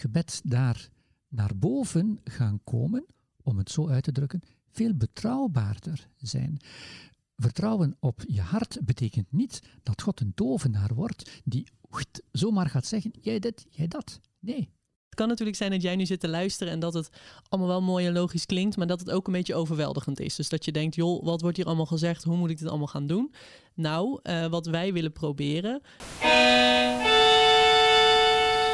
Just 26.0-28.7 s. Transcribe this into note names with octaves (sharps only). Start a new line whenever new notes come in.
B3 D#4
A4 F#5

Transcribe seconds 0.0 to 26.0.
gebed daar naar boven gaan komen, om het zo uit te drukken, veel betrouwbaarder zijn. Vertrouwen op je hart betekent niet dat God een tovenaar wordt die zomaar gaat zeggen: jij dit, jij dat. Nee, het kan natuurlijk zijn dat jij nu zit te luisteren en dat het allemaal wel mooi en logisch klinkt, maar dat het ook een beetje overweldigend is. Dus dat je denkt, joh, wat wordt hier allemaal gezegd? Hoe moet ik dit allemaal gaan doen? Nou, uh, wat wij willen proberen,